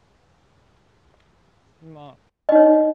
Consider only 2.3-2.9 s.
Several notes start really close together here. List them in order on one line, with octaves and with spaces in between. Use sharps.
D#5 D#4 C#5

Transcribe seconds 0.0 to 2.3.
今